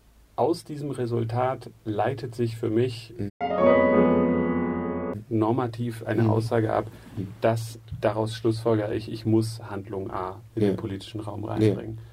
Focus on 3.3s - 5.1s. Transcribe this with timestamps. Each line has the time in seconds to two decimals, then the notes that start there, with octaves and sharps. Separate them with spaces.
3.41 F#1 F5
3.50 D#5
3.58 F2 F3 G#3 B3 C#5
3.66 B4 D#5
3.74 F#1
3.91 F2 F3 G#3 B3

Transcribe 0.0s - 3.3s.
aus diesem Resultat leitet sich für mich